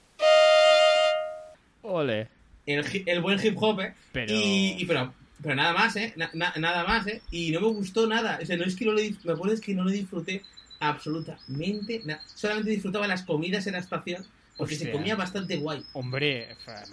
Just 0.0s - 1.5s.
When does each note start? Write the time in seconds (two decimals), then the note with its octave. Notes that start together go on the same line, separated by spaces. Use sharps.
0.20 D#5 F5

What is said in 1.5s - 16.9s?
Ole. El, el buen hip hop, ¿eh? Pero- Y, y pero, pero nada más, ¿eh? Na- na- nada más, ¿eh? Y no me gustó nada. O sea, no es que no lo, me acuerdo es que no lo disfruté absolutamente nada. Solamente disfrutaba las comidas en la estación porque se comía bastante guay. Hombre,